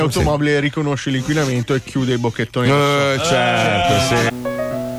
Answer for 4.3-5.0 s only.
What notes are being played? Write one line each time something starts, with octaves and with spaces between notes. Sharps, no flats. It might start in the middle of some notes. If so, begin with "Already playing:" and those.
Already playing: B2
C#5
D#5
B2 E5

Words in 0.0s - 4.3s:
automobile riconosce l'inquinamento e chiude i bocchettoni. Eh, certo, sì,